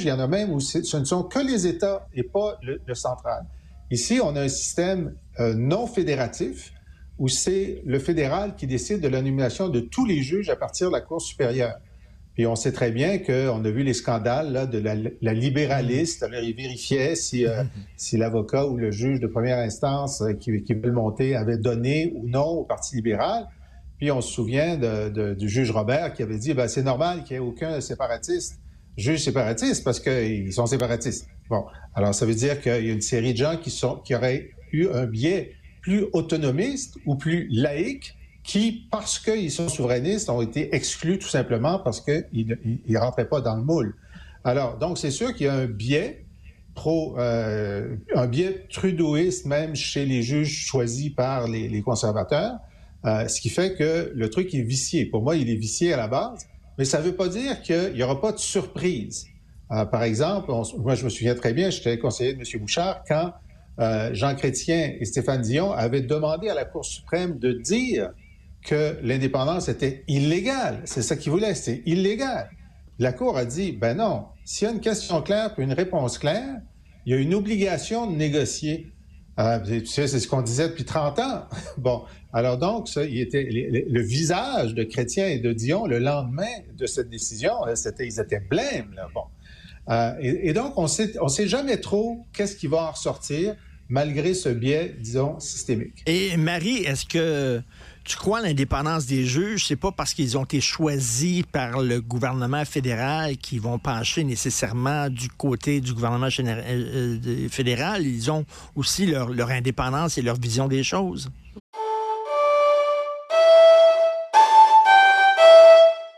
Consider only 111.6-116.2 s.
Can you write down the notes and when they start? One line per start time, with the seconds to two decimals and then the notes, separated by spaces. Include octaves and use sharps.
111.76 A4
112.28 D5
113.31 E5
114.34 A5
114.86 G5
115.38 E5